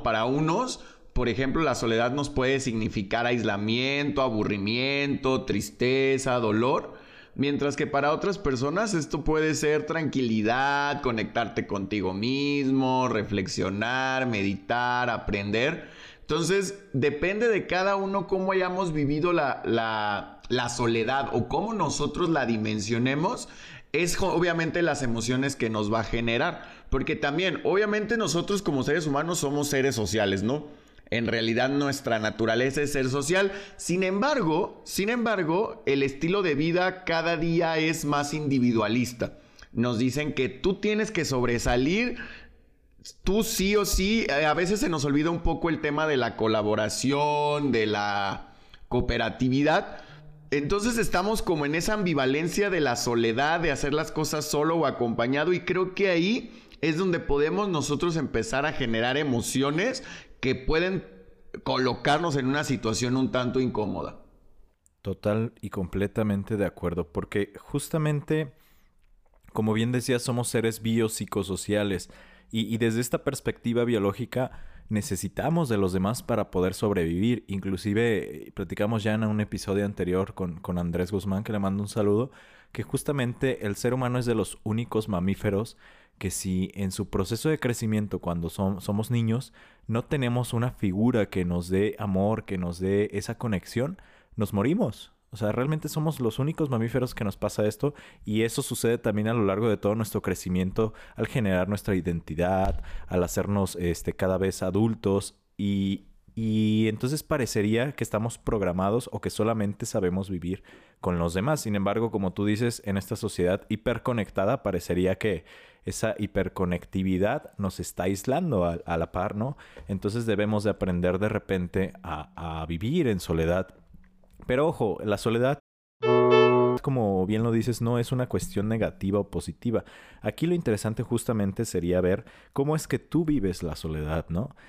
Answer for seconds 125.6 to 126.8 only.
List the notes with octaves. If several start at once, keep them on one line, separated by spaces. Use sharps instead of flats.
B2 A4
A4